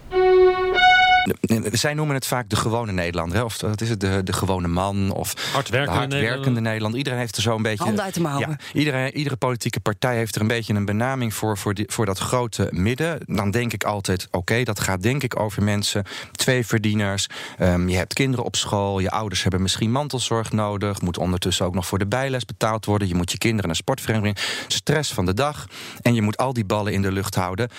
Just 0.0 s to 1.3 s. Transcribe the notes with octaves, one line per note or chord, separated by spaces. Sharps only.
F#4
F#5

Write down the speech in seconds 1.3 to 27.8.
zij noemen het vaak de gewone Nederlander. Hè? Of wat is het, de, de gewone man of hardwerkende, de hardwerkende Nederlander. Iedereen heeft er zo een beetje. Handen uit de mouwen. Ja, iedereen, iedere politieke partij heeft er een beetje een benaming voor, voor, die, voor dat grote midden. Dan denk ik altijd: oké, okay, dat gaat denk ik over mensen, twee verdieners. Um, je hebt kinderen op school, je ouders hebben misschien mantelzorg nodig. Moet ondertussen ook nog voor de bijles betaald worden. Je moet je kinderen naar sportvereniging. Stress van de dag. En je moet al die ballen in de lucht houden.